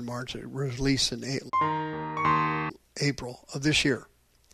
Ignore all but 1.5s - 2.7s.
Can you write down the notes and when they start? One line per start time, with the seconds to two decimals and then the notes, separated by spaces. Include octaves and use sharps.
1.53 C6
1.61 D#3 A#5
1.93 D#2
2.17 C#6
2.25 D#2 C6